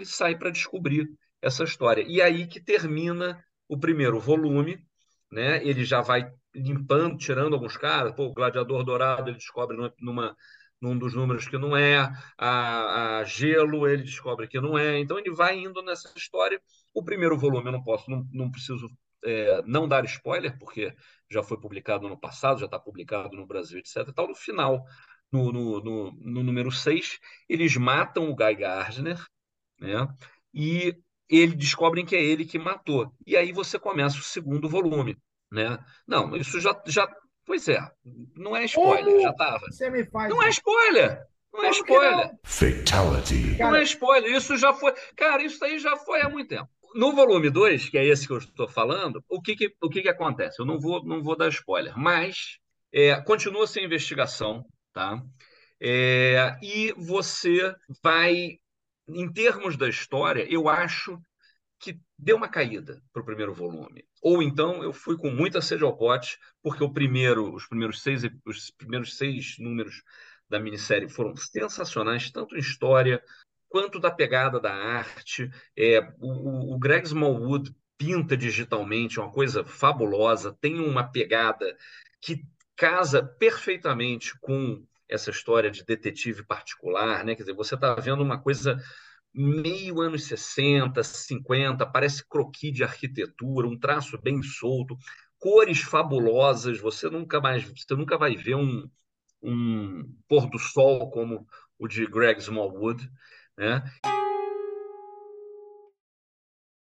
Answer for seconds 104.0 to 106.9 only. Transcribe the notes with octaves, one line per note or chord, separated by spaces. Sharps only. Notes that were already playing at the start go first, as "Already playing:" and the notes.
G4 G#4 G#5